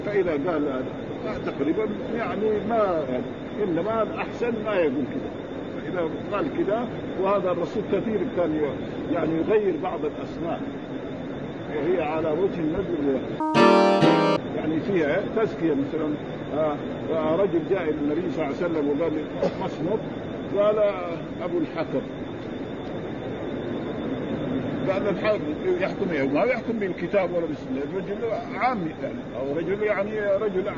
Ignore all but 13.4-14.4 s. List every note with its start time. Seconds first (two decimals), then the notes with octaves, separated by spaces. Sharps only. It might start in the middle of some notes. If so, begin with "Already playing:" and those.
Already playing: D#4
13.55 G3 A#3 C#4 F4 A4
14.01 E3 G3 G#3 C4 D#4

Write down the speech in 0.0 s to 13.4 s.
فإذا قال تقريبا يعني ما إنما الأحسن ما يقول كذا فاذا قال كذا وهذا الرسول كثير كان يعني يغير بعض الأسماء وهي على وجه الندب